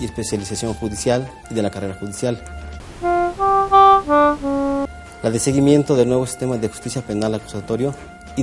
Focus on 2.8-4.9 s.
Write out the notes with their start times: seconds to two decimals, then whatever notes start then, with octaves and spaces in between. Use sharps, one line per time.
3.03 F4
3.38 G4
3.71 G4
4.06 D4
4.41 C#4